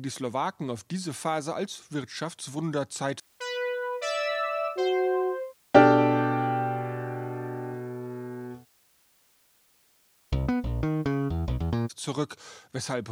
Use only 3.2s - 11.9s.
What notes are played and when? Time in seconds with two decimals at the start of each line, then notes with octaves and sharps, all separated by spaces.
3.40 B4
4.01 D5 E5 E6
4.77 F#4 C5
5.74 B2 D4 G4 A4 G5 F6
10.32 C2
10.48 B3
10.64 A#1
10.83 D#3
11.06 C#3
11.30 E2
11.48 B1
11.60 E2
11.73 A#2